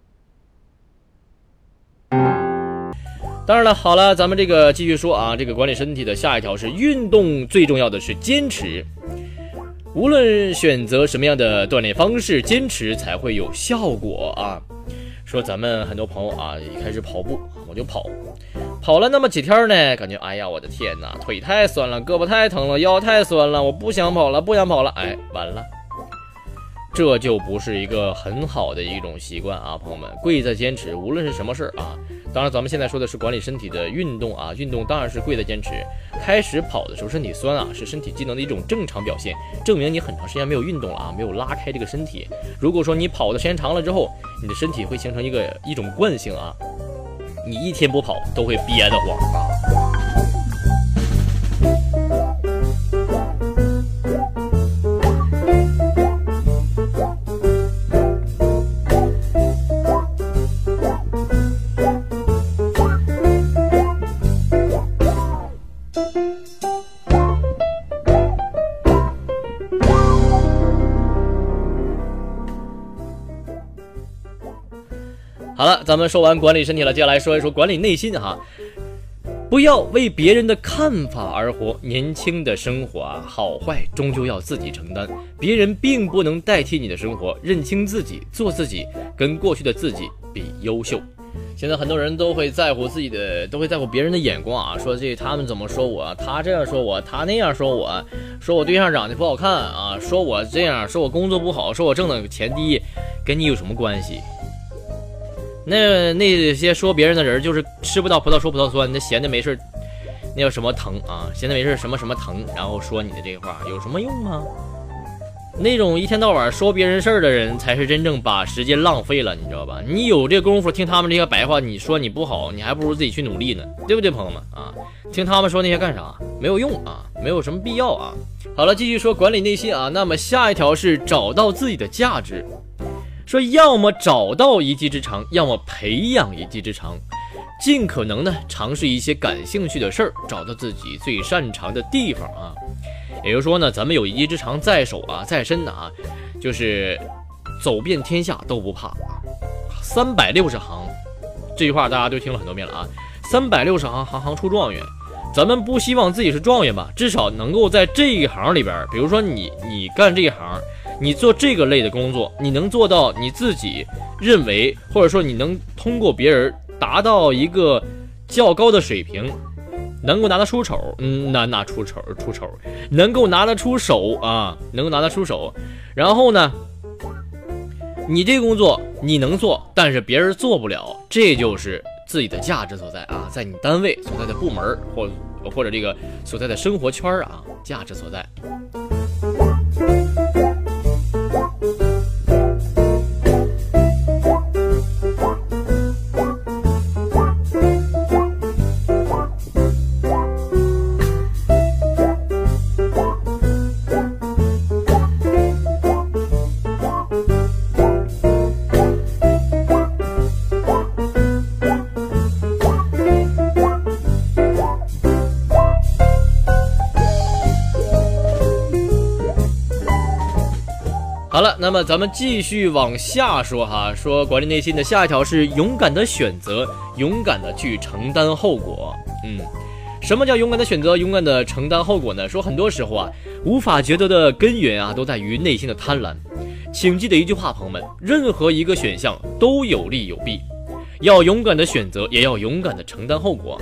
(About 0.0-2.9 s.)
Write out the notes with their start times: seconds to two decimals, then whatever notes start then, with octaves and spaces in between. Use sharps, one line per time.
2.12 C3
2.18 F#2
2.25 F2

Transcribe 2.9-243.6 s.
当然了，好了，咱们这个继续说啊，这个管理身体的下一条是运动，最重要的是坚持。无论选择什么样的锻炼方式，坚持才会有效果啊！说咱们很多朋友啊，一开始跑步我就跑。跑了那么几天呢，感觉哎呀，我的天哪，腿太酸了，胳膊太疼了，腰太酸了，我不想跑了，不想跑了，哎，完了，这就不是一个很好的一种习惯啊，朋友们，贵在坚持，无论是什么事儿啊，当然咱们现在说的是管理身体的运动啊，运动当然是贵在坚持。开始跑的时候身体酸啊，是身体机能的一种正常表现，证明你很长时间没有运动了啊，没有拉开这个身体。如果说你跑的时间长了之后，你的身体会形成一个一种惯性啊。你一天不跑都会憋得慌啊！咱们说完管理身体了，接下来说一说管理内心哈。不要为别人的看法而活，年轻的生活啊，好坏终究要自己承担，别人并不能代替你的生活。认清自己，做自己，跟过去的自己比优秀。现在很多人都会在乎自己的，都会在乎别人的眼光啊，说这他们怎么说我，他这样说我，他那样说我，说我对象长得不好看啊，说我这样，说我工作不好，说我挣的钱低，跟你有什么关系？那那些说别人的人，就是吃不到葡萄说葡萄酸，那闲的没事那叫什么疼啊？闲的没事什么什么疼，然后说你的这话有什么用吗？那种一天到晚说别人事儿的人，才是真正把时间浪费了，你知道吧？你有这功夫听他们这些白话，你说你不好，你还不如自己去努力呢，对不对，朋友们啊？听他们说那些干啥？没有用啊，没有什么必要啊。好了，继续说管理内心啊。那么下一条是找到自己的价值。说要么找到一技之长，要么培养一技之长，尽可能呢尝试一些感兴趣的事儿，找到自己最擅长的地方啊。也就是说呢，咱们有一技之长在手啊，在身的啊，就是走遍天下都不怕啊。三百六十行，这句话大家都听了很多遍了啊。三百六十行，行行出状元。咱们不希望自己是状元吧，至少能够在这一行里边，比如说你你干这一行。你做这个类的工作，你能做到你自己认为，或者说你能通过别人达到一个较高的水平，能够拿得出手，嗯，拿拿出丑出丑，能够拿得出手啊，能够拿得出手。然后呢，你这个工作你能做，但是别人做不了，这就是自己的价值所在啊，在你单位所在的部门或或者这个所在的生活圈啊，价值所在。么咱们继续往下说哈，说管理内心的下一条是勇敢的选择，勇敢的去承担后果。嗯，什么叫勇敢的选择，勇敢的承担后果呢？说很多时候啊，无法抉择的根源啊，都在于内心的贪婪。请记得一句话，朋友们，任何一个选项都有利有弊，要勇敢的选择，也要勇敢的承担后果。